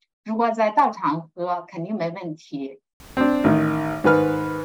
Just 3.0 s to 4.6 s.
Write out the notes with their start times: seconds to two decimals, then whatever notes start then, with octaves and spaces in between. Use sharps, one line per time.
3.17 C4 D4
3.44 A1 D#3
4.04 G#2 D#3 B4 F6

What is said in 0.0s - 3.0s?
如果在道场喝肯定没问题，